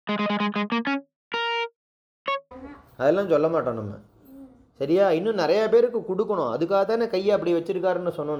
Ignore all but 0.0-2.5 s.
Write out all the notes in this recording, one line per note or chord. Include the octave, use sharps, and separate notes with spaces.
G#3
G#3
G#3
G#3
G#3
A#3
C#4
A#4
C#5